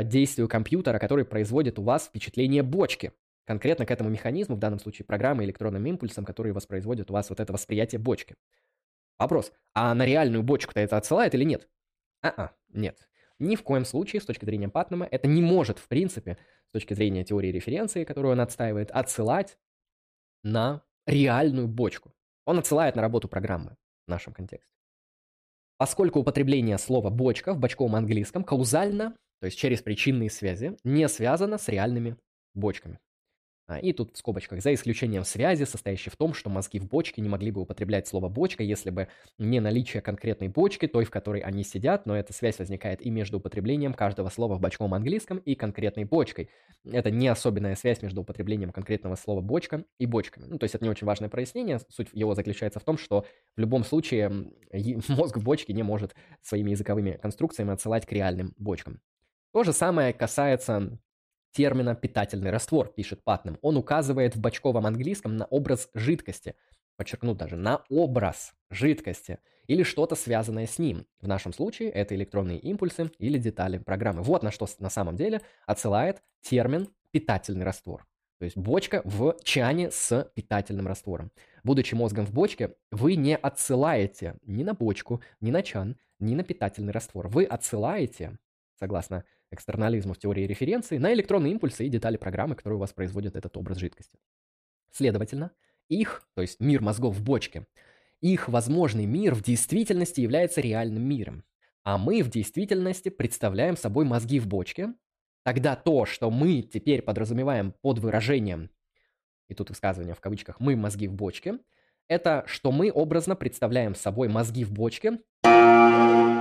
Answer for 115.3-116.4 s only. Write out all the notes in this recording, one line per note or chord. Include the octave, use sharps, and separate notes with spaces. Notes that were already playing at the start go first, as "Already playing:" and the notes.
A#2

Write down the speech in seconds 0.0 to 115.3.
действию компьютера, который производит у вас впечатление бочки конкретно к этому механизму, в данном случае программы электронным импульсом, которые воспроизводят у вас вот это восприятие бочки. Вопрос, а на реальную бочку-то это отсылает или нет? А-а, нет. Ни в коем случае, с точки зрения Патнама, это не может, в принципе, с точки зрения теории референции, которую он отстаивает, отсылать на реальную бочку. Он отсылает на работу программы в нашем контексте. Поскольку употребление слова «бочка» в бочковом английском каузально, то есть через причинные связи, не связано с реальными бочками. А, и тут в скобочках, за исключением связи, состоящей в том, что мозги в бочке не могли бы употреблять слово «бочка», если бы не наличие конкретной бочки, той, в которой они сидят, но эта связь возникает и между употреблением каждого слова в бочковом английском и конкретной бочкой. Это не особенная связь между употреблением конкретного слова «бочка» и бочками. Ну, то есть это не очень важное прояснение. Суть его заключается в том, что в любом случае мозг в бочке не может своими языковыми конструкциями отсылать к реальным бочкам. То же самое касается термина «питательный раствор», пишет Патнам. Он указывает в бочковом английском на образ жидкости, подчеркну даже, на образ жидкости или что-то связанное с ним. В нашем случае это электронные импульсы или детали программы. Вот на что на самом деле отсылает термин «питательный раствор». То есть бочка в чане с питательным раствором. Будучи мозгом в бочке, вы не отсылаете ни на бочку, ни на чан, ни на питательный раствор. Вы отсылаете, согласно экстернализму в теории референции, на электронные импульсы и детали программы, которые у вас производят этот образ жидкости. Следовательно, их, то есть мир мозгов в бочке, их возможный мир в действительности является реальным миром. А мы в действительности представляем собой мозги в бочке, Тогда то, что мы теперь подразумеваем под выражением, и тут высказывание в кавычках «мы мозги в бочке», это что мы образно представляем собой мозги в бочке